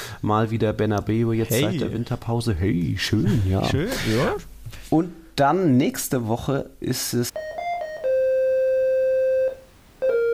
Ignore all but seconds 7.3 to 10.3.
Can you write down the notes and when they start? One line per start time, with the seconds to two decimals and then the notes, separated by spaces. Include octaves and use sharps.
7.36 D#5
7.58 F5
7.81 D#5
8.04 C5
10.02 C5
10.09 A#4